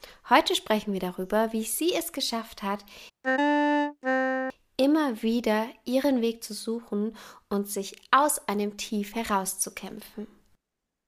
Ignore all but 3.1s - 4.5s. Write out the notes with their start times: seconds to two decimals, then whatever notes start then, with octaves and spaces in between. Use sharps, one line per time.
3.26 C4
3.38 D4
4.05 C4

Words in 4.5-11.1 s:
immer wieder ihren Weg zu suchen und sich aus einem Tief herauszukämpfen.